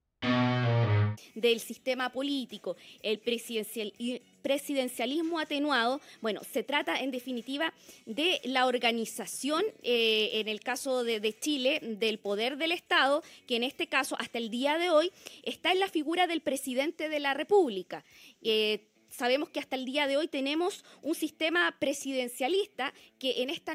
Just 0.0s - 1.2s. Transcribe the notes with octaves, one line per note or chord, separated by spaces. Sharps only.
B2
A#2
G#2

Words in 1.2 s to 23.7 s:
del sistema político, el presidencial presidencialismo atenuado, bueno, se trata en definitiva de la organización, eh, en el caso de, Chile, del poder del Estado, que en este caso, hasta el día de hoy, está en la figura del presidente de la República. Eh, sabemos que hasta el día de hoy tenemos un sistema presidencialista que en esta